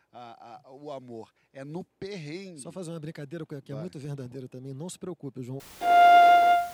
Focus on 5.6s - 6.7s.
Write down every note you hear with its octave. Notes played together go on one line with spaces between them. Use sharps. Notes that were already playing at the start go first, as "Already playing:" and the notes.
F5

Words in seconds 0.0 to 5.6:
a- a- o amor, é no perrengue. Só fazer uma brincadeira que que é Vai. muito verdadeira também. Não se preocupe, João.